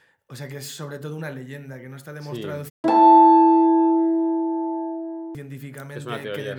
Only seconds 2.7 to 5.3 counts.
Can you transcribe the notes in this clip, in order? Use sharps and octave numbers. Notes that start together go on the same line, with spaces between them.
E4 A5